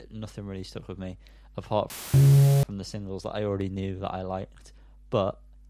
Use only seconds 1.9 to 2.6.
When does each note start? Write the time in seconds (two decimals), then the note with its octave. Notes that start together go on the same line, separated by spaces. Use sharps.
2.14 C#3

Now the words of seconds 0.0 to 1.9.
nothing really stuck with me, apart